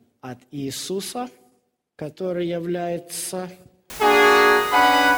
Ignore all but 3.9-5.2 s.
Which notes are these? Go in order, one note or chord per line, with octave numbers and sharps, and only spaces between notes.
A#3 D4 F#4 G#4
C#4 D4 B4 F#5 G#5 B5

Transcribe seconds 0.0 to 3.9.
от Иисуса, который является